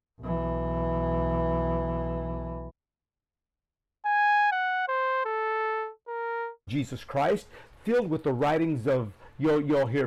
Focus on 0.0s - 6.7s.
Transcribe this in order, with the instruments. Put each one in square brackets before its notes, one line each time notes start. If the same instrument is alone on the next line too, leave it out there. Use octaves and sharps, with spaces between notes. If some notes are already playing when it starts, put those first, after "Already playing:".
[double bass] B1 E3
[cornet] G#5
F#5
C5
A4
A#4